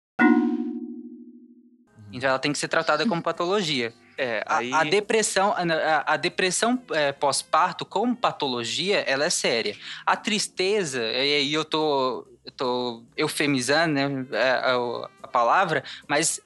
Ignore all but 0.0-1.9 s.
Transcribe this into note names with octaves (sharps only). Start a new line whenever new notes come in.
A#3 B3 D4 D#4 F4